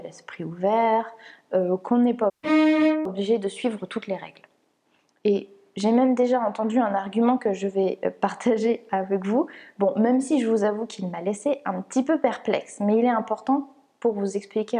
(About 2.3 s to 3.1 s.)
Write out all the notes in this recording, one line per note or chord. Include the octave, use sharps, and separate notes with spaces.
D#4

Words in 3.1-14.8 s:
obligé de suivre toutes les règles. Et j'ai même déjà entendu un argument que je vais euh, partager avec vous. Bon, même si je vous avoue qu'il m'a laissé un petit peu perplexe, mais il est important pour vous expliquer